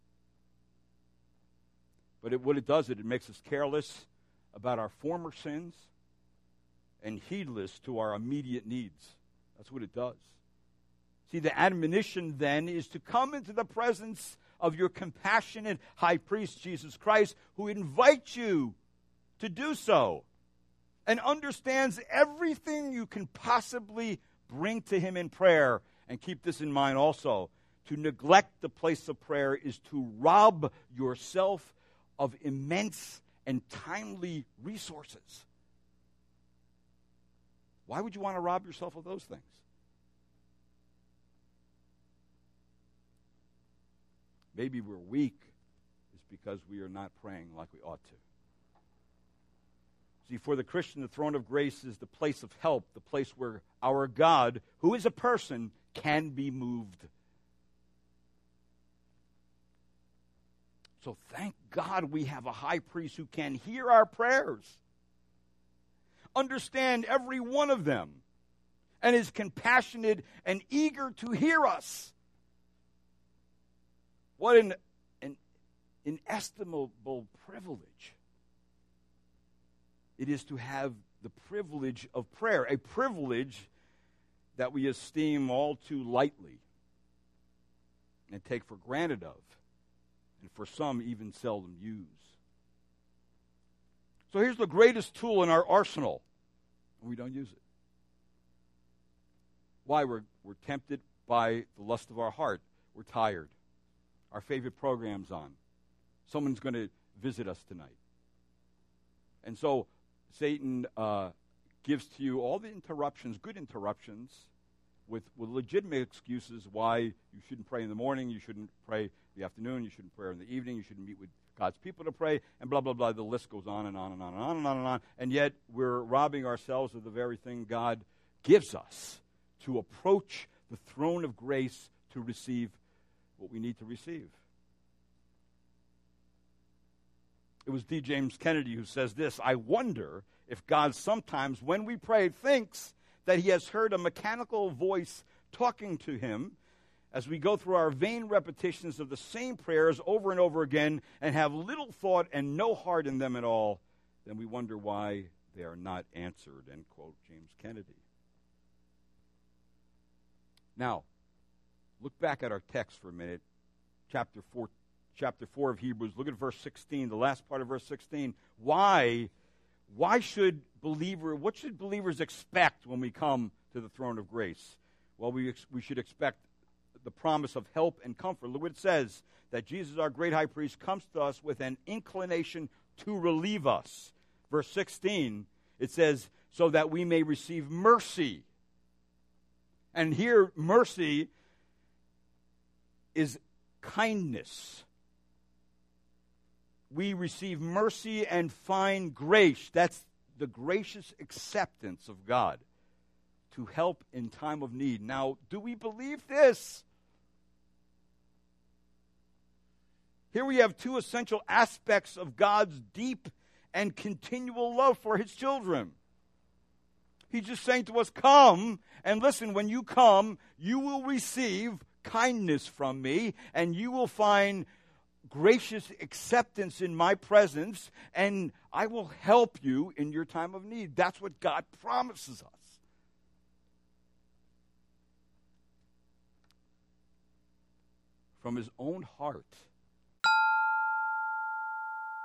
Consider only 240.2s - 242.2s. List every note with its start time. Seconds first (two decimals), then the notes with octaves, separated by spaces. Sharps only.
240.24 A5 F6